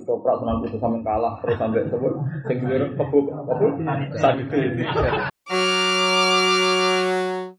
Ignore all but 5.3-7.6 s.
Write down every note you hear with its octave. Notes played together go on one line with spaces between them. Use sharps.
F#3 D6 F6